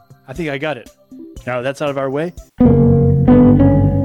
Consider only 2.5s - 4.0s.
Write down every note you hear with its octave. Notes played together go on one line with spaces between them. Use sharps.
B3
F#1 F2 C#3 A#3
G#1 G2 D3 B3
C#4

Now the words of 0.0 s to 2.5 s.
I think I got it. Now that's out of our way,